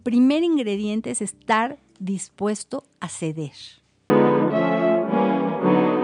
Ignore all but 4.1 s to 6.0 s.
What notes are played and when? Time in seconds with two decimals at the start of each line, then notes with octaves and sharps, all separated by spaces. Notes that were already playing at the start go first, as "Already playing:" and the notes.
Already playing: D3 F3 G#3 B3 D#4
4.51 F3 A3 C#4 E5
5.06 E3 G3 A#3 C#4
5.60 D3 F#3 B3 D#4